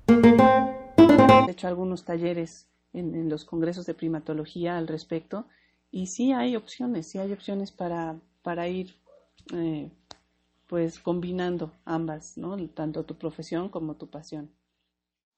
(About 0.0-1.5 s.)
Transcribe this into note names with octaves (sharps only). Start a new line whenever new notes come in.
A#3
A#3
C4
E4
D4
C4
C4